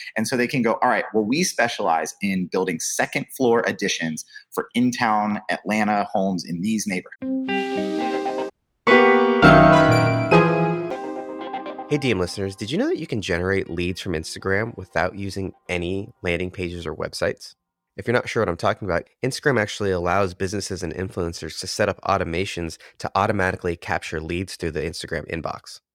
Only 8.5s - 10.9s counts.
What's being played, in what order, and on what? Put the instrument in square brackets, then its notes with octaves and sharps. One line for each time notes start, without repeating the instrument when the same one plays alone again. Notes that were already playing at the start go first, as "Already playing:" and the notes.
[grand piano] A#3 B3 G4 [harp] B4 C#6
[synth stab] G#1 F#3 C#7 [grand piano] F#2 D#3 [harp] D#4 E5 F5
[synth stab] B4 B5
A#2 D7
[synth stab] E3 F3 G#4 [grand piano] D#7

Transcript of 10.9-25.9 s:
Hey, DM listeners, did you know that you can generate leads from Instagram without using any landing pages or websites? If you're not sure what I'm talking about, Instagram actually allows businesses and influencers to set up automations to automatically capture leads through the Instagram inbox.